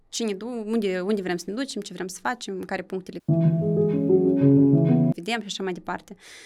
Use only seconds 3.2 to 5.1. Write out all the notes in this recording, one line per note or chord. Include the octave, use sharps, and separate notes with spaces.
E3
E3
G#3
G#4
C#4
F#3
C#4
C#3
C#3
E3
B3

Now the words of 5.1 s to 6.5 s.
vedem și așa mai departe.